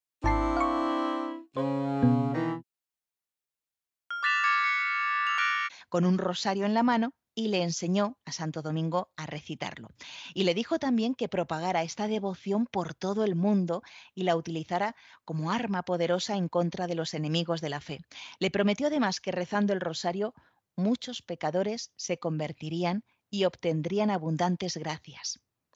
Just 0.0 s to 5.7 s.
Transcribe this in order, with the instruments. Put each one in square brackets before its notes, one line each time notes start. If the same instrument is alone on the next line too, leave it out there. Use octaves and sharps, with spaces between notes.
[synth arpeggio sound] G#1 A5 C7 [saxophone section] C4 D4 E4
[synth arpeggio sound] F5 C#6
[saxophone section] C#3 [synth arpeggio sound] C5
[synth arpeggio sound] B2 B3
[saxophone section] D#3 E3
[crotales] F6
D6 F#6 A6 B6 E7 F7
D6 G#6 C#7
C#7
E6 F7
D6 F6 F#6 A#6 D7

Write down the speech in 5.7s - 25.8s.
con un rosario en la mano y le enseñó a Santo Domingo a recitarlo. Y le dijo también que propagara esta devoción por todo el mundo y la utilizara como arma poderosa en contra de los enemigos de la fe. Le prometió además que rezando el rosario muchos pecadores se convertirían y obtendrían abundantes gracias.